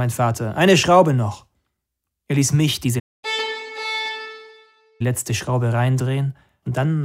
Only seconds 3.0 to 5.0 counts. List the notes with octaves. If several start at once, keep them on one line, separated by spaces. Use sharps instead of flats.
A4
A4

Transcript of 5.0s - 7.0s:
letzte Schraube reindrehen, und dann